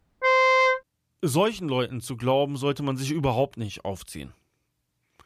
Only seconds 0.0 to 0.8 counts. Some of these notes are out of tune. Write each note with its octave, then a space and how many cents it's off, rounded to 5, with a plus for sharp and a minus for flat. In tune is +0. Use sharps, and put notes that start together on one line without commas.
C5 -10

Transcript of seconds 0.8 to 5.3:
solchen Leuten zu glauben, sollte man sich überhaupt nicht aufziehen.